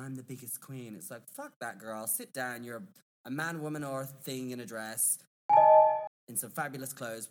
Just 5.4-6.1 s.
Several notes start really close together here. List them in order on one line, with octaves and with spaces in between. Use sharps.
G#5 A5 D#5